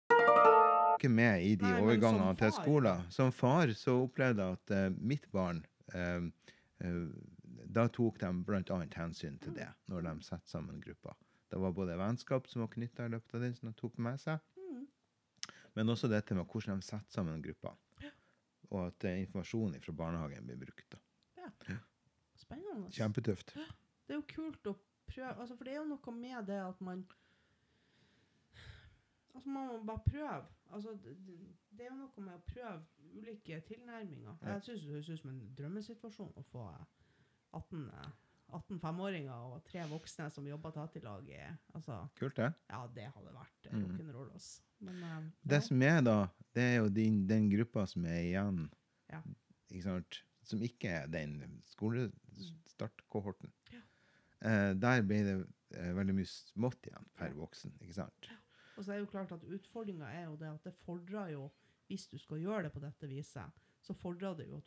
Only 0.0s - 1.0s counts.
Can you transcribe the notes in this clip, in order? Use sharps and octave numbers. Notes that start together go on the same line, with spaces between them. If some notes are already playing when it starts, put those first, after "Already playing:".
A#4
F5
D5
D#5
A4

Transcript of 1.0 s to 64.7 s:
ikke med i de Nei, overgangene til skoler. Som far så opplevde jeg at uh, mitt barn uh, uh, Da tok de bl.a. hensyn til det når de satte sammen grupper. Det var både vennskap som var knytta i løpet av det, som de tok med seg, Mm. men også dette med hvordan de setter sammen grupper. Og at eh, informasjon fra barnehagen blir brukt. Ja. Spennende. Kjempetøft. Det er jo kult å prøve, altså, for det er jo noe med det at man Altså, man må bare prøve. Altså, det, er jo noe med å prøve ulike tilnærminger. Jeg syns det høres ut som en drømmesituasjon å få 18, eh, 18 femåringer og tre voksne som jobba tett i altså, Kult, det. Ja, det hadde vært eh, Mm. rock'n'roll. Men eh, Det som er da, det er jo din, den gruppa som er igjen, Ja. ikke sant? som ikke er den skolestartkohorten. Ja. Uh, der ble det uh, veldig mye smått igjen per Ja. voksen. ikke sant? Og så er det jo klart at utfordringa er jo det at det fordrer jo, hvis du skal gjøre det på dette viset, så fordrer det jo at